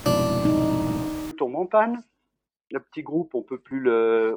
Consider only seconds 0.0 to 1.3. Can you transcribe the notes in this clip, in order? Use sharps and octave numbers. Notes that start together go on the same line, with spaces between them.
C2 F2 G#2 B2 D4 E4
D#4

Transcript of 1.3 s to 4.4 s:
tombe en panne. Le petit groupe, on peut plus le,